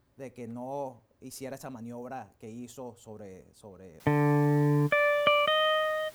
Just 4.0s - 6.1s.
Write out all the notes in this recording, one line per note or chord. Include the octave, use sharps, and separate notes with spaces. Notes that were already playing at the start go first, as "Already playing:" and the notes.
D3
D5
D5
D#5